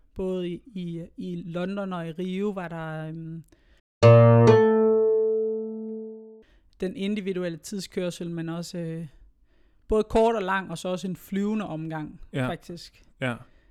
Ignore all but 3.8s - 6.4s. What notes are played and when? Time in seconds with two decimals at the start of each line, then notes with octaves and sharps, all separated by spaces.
4.03 A#2
4.47 A3